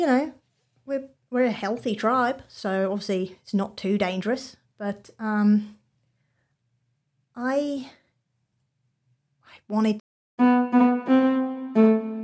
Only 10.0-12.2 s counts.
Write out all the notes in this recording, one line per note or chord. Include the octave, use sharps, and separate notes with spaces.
B3
B3
C4
A3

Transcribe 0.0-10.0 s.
you know, we're we're a healthy tribe, so obviously it's not too dangerous. But um, I I wanted